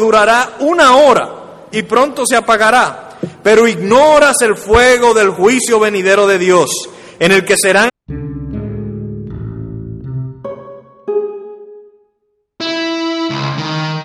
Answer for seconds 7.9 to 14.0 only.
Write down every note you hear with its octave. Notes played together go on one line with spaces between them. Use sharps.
C2 D3 C#4
D2 A2 G#3
D#1 A1
C3
C#5
G#4
E4
C#2
D#3